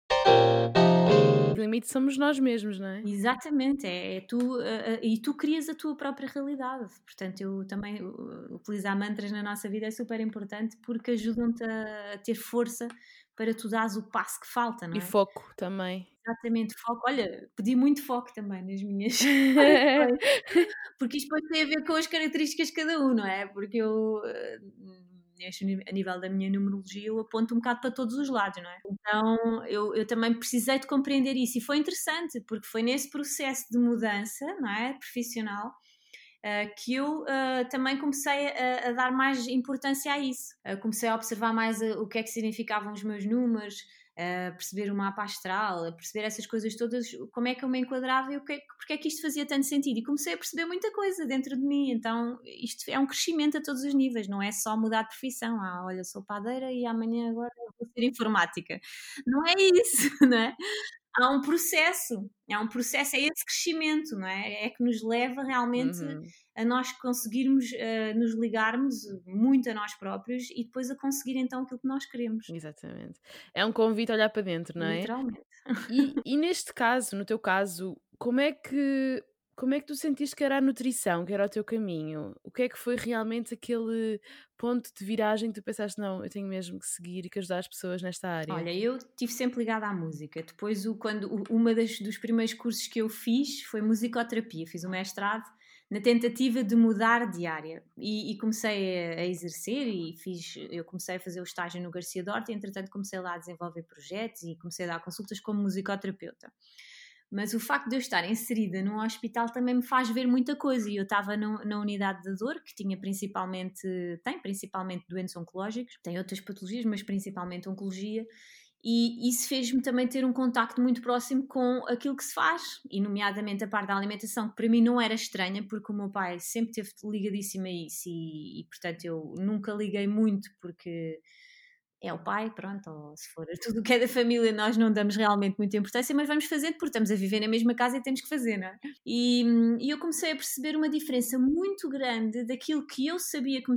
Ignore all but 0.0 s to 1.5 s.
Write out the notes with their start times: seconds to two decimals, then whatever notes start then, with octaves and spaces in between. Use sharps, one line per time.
0.10 C5 D5 G5 A#5 C#6
0.25 A#2 A#3 C4 C#4 G4 G5
0.75 C3 F3 D#4 G4 F#5 A#5
1.07 D#2 C#3 G#3 C5